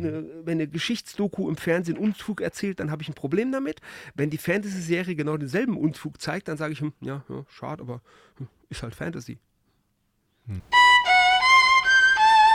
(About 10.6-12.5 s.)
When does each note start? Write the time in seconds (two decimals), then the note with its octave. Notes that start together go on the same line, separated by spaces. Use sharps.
10.73 B5
11.06 F#5
11.42 C6
11.85 G6
12.19 A5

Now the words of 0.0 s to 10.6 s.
eine, wenn eine Geschichtsdoku im Fernsehen Unfug erzählt, dann habe ich ein Problem damit. Wenn die Fantasy-Serie genau denselben Unfug zeigt, dann sage ich, hm, ja, ja, schade, aber hm, ist halt Fantasy. Mhm.